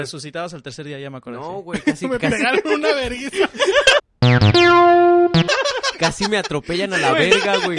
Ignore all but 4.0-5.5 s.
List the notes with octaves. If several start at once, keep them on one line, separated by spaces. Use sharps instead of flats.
B2
G#2
F4
E3